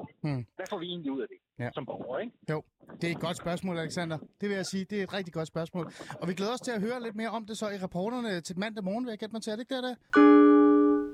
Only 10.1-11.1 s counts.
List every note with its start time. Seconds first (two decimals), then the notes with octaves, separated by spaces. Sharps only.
10.13 D4 G#4 D6 F#6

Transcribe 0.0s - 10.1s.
Hmm. Hvad får vi egentlig ud af det Ja. som borgere, ikke? Jo, det er et godt spørgsmål, Alexander. Det vil jeg sige, det er et rigtig godt spørgsmål. Og vi glæder os til at høre lidt mere om det så i reporterne til mandag morgen, vil jeg gætte mig til. Er det ikke der, det,